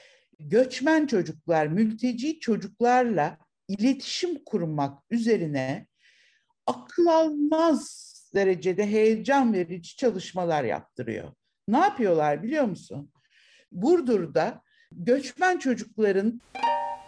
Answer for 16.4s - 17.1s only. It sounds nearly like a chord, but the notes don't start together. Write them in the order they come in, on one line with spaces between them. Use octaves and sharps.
G5 G#5 A#5 D5